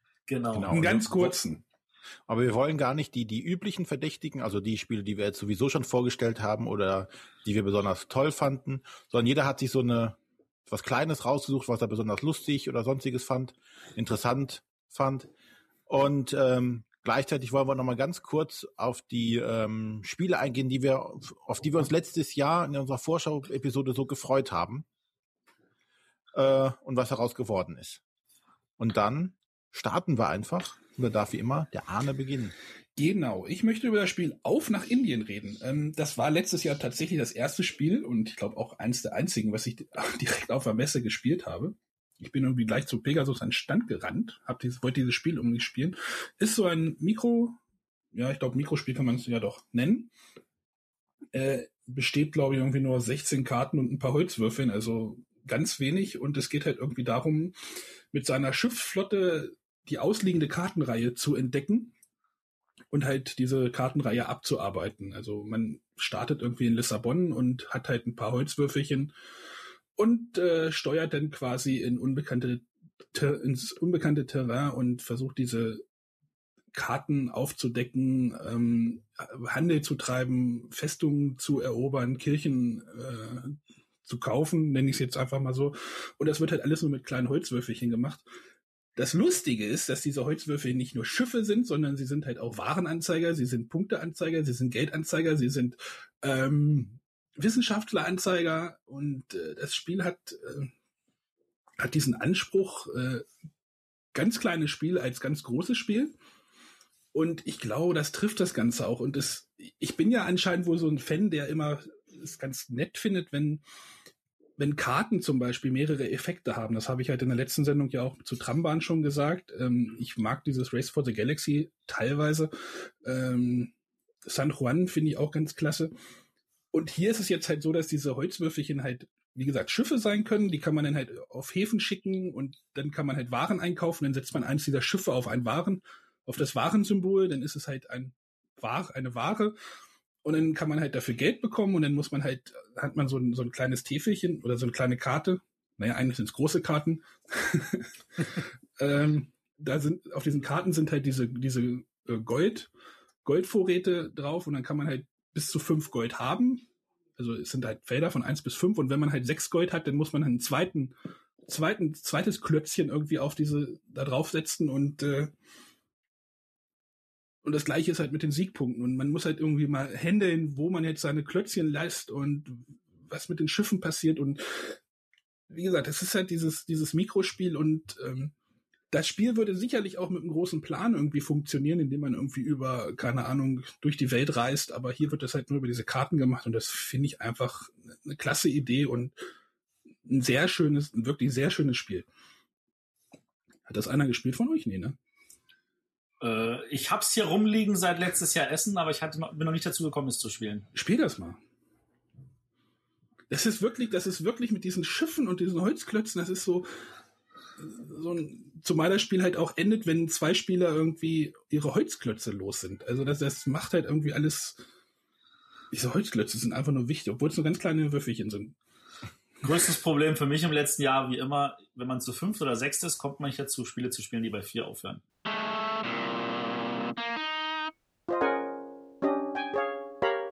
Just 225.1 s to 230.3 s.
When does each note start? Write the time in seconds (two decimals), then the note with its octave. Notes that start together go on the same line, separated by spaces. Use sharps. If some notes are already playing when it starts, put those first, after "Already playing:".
225.26 G#3 A3
225.84 C2 A#2
226.98 A#3
227.16 D#4
228.09 F4 C5 D#5
228.21 C#4 G#4 A#4 D#5 F#5 G#5
229.02 C#4 D4 G4 D#5
229.35 G5 G#5
229.54 G#4 C#5 F5
230.02 G4 A#4 C#5 F5 A#5 B5